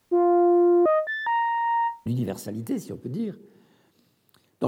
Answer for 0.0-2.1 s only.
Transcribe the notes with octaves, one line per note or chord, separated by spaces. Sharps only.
F4
D#5
A6
A#5